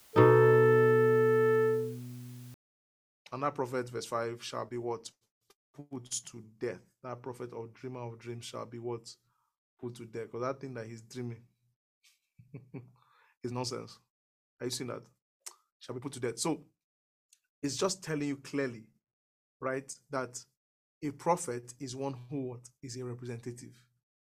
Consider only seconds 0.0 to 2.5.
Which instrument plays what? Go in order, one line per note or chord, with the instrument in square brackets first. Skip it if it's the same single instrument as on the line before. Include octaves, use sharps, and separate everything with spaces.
[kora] B2 D#4 [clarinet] A4